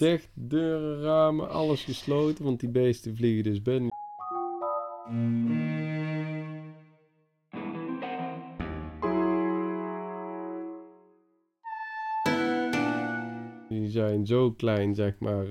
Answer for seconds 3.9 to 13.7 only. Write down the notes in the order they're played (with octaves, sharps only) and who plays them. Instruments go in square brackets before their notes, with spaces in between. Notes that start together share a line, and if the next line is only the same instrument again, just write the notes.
[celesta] G#5
F#5 C#6 D#6
F4 G5
D5 F5 A5 B5 D#6 E6
[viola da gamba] A#2
D#3
[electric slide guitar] G2 B2 E3 G#3 A3
E3
C4
A#4 C5 D#5 F#5
E3 C4
[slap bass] D#2
[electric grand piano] F#3 E4 G#4 C6
[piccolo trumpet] A5
[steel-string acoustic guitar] B3 [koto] E4 [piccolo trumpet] F#5
[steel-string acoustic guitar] A#2 [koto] D4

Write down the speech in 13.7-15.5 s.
Die zijn zo klein, zeg maar.